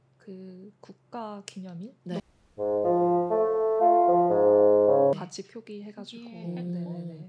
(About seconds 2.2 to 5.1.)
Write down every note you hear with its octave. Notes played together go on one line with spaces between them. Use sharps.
G#2
F3
A3
F4
F3
G#2
C#3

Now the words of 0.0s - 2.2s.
그 국가 기념일도 네.